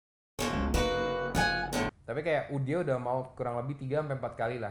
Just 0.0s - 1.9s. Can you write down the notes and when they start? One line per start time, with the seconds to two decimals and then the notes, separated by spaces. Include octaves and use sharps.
0.39 F#1 B2 F3 C#4
0.53 C#2
0.74 A#3 D#4 F#4 B4
1.35 F3 F4 F#5 G#5
1.73 E2 A2 D3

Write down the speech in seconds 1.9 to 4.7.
Tapi kayak uh, dia udah mau kurang lebih 3 sampai 4 kali lah.